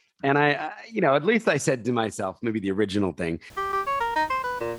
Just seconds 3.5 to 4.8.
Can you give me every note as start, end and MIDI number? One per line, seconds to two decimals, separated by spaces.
3.57 3.69 67
3.73 3.81 67
3.86 3.98 73
4.00 4.11 70
4.16 4.24 63
4.30 4.42 72
4.44 4.56 71
4.60 4.73 46